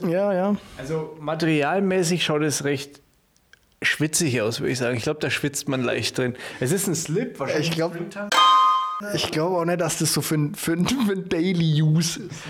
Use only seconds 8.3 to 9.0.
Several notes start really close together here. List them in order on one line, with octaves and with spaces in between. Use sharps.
G6 C6 D#6